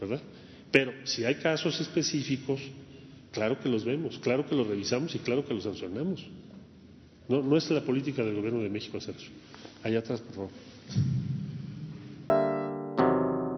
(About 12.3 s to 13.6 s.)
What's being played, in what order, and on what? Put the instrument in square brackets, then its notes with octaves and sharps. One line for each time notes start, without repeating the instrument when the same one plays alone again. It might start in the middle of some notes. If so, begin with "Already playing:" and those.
Already playing: [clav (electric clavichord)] D3 G3 A#3 [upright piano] E5
[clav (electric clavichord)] E2 C3 D#3 F#3 B3